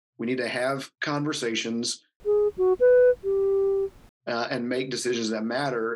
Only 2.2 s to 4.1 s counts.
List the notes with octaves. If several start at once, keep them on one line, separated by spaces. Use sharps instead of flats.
G#4
F#4
B4
G4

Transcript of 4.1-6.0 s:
uh, and make decisions that matter.